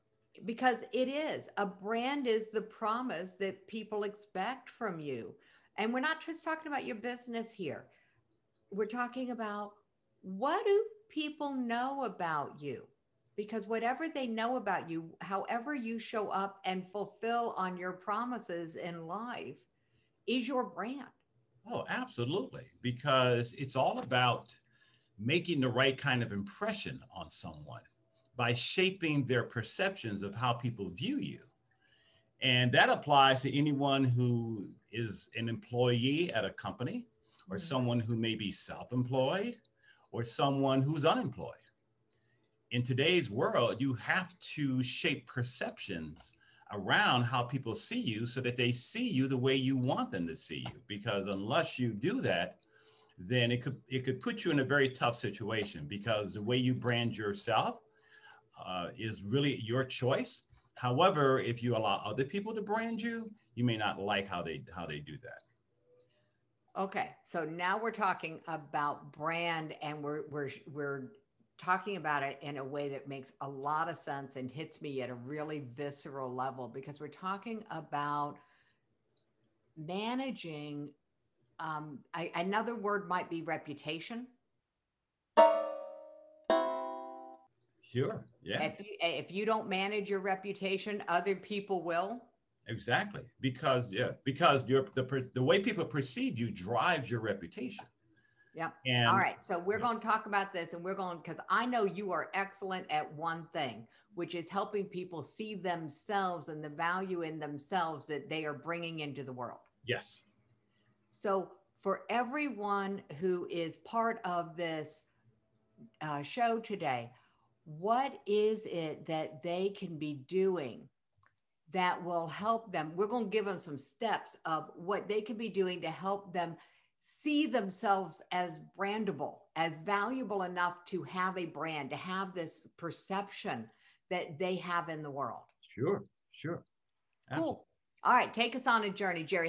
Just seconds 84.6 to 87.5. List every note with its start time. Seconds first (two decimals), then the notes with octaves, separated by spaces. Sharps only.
85.37 D#4 C#5 D5 E5 F#5
86.50 C4 E4 F#4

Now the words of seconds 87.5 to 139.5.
Sure. Yeah. If you, if you don't manage your reputation, other people will. Exactly. Because yeah, because your the the way people perceive you drives your reputation. Yeah. And, All right. So we're going to talk about this and we're going because I know you are excellent at one thing, which is helping people see themselves and the value in themselves that they are bringing into the world. Yes. So for everyone who is part of this uh, show today, what is it that they can be doing that will help them? We're going to give them some steps of what they can be doing to help them see themselves as brandable, as valuable enough to have a brand, to have this perception that they have in the world. Sure, sure. Absolutely. Cool. All right, take us on a journey, Gerry.